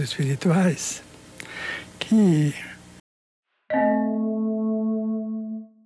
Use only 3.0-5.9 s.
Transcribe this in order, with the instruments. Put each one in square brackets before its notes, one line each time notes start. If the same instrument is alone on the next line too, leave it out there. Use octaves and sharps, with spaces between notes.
[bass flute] A3 [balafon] C4 D#5